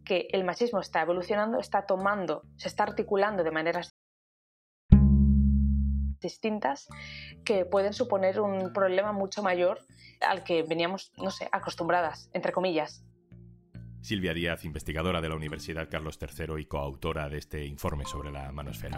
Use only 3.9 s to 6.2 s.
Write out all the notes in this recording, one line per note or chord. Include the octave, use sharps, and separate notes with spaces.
C#2 C#3 G3 G#3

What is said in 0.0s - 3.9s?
que el machismo está evolucionando, está tomando, se está articulando de maneras